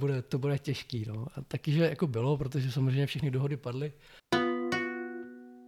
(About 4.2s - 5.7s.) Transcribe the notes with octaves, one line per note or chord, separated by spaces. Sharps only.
B3 F4
F#4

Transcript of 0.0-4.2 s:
bude, to bude těžký. No. A taky, že jako bylo, protože samozřejmě všechny dohody padly.